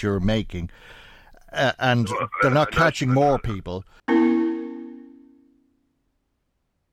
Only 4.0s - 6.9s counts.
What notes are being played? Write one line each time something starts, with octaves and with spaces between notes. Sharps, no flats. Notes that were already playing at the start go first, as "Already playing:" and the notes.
B3 C#4 E4 A#4